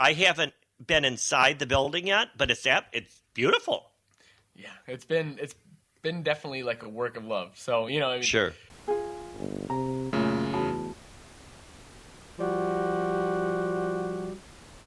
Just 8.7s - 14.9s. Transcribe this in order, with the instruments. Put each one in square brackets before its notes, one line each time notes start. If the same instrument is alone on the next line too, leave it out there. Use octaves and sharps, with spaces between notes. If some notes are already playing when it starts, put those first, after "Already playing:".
[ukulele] F4 G#4
[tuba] G1
[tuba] C3 [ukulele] A#5
[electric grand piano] F#2 C#3 [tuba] A#2 [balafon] A3 F4
[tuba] E2 [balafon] F#4 B5 [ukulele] A5
[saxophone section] F3 G3 F#4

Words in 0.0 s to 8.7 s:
I haven't been inside the building yet, but it's ap- it's beautiful. Yeah, it's been it's been definitely like a work of love. So you know, I mean, Sure.